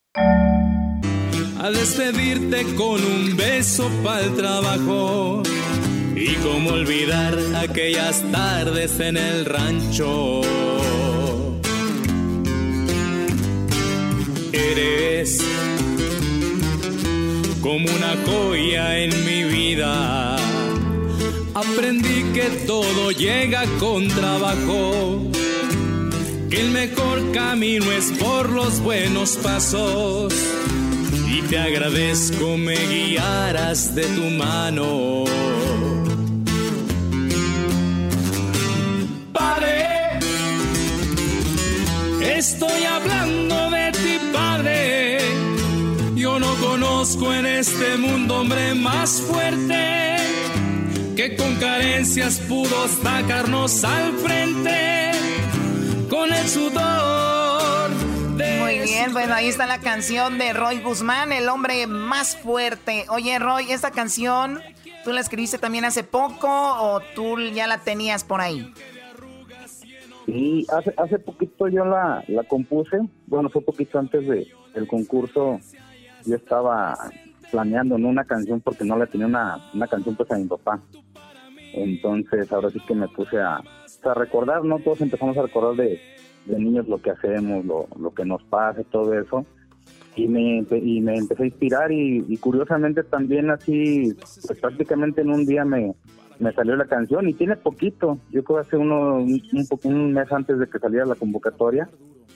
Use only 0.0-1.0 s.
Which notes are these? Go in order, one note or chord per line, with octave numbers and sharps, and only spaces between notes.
D2 F#3 A3 D5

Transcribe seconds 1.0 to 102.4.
a despedirte con un beso para el trabajo. Y cómo olvidar aquellas tardes en el rancho. Eres como una joya en mi Aprendí que todo llega con trabajo, que el mejor camino es por los buenos pasos. Y te agradezco me guiaras de tu mano. Padre, estoy hablando yo no conozco en este mundo hombre más fuerte que con carencias pudo sacarnos al frente con el sudor. Muy bien, bueno, ahí está la canción de Roy Guzmán, el hombre más fuerte. Oye, Roy, esta canción, ¿tú la escribiste también hace poco o tú ya la tenías por ahí? Sí, hace, hace poquito yo la, la compuse, bueno, fue poquito antes de, del concurso yo estaba planeando ¿no? una canción porque no le tenía una, una canción pues a mi papá. Entonces ahora sí que me puse a, a recordar, ¿no? Todos empezamos a recordar de, de niños lo que hacemos, lo, lo que nos pasa, todo eso. y me, y me empecé a inspirar y, curiosamente también así, pues prácticamente en un día me, me salió la canción y tiene poquito, yo creo que hace uno, un, un mes antes de que saliera la convocatoria,